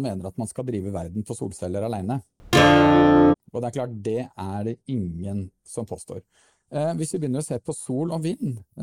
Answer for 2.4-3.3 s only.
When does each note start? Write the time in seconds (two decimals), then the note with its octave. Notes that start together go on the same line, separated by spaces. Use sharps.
2.53 F2 D3 F4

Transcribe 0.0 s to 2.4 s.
mener at man skal drive verden på solceller alene.